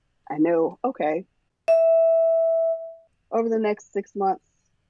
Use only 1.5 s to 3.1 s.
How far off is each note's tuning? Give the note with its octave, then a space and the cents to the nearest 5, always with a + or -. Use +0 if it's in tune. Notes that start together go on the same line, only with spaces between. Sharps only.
E5 -5